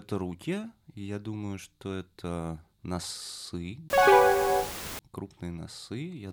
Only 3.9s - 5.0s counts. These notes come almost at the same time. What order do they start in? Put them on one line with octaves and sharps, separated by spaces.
C#5 F#5 G#5 G4 B4